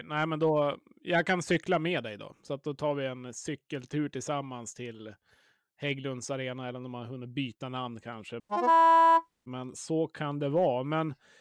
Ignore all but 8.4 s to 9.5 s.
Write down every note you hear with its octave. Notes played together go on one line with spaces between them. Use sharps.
G#3
F4
B3
E4